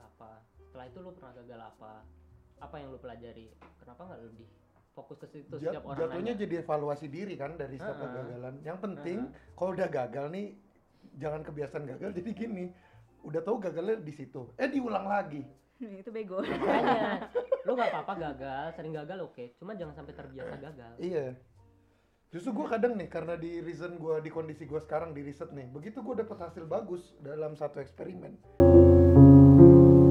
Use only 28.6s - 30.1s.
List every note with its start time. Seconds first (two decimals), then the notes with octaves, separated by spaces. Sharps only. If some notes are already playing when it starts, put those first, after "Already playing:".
Already playing: F2 C#3 F3 C#5
28.73 F2
29.16 C#3
29.58 F3